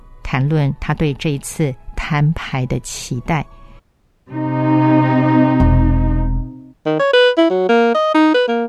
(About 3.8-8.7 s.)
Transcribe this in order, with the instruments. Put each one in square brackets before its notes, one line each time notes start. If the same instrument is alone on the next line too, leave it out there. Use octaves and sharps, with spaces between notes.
[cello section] C3 D#4
[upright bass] E1
[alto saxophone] D#3
C#5
B4
E4
F#3
A#3
D#5
D#4
B4
A#3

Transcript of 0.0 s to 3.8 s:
谈论他对这一次摊牌的期待，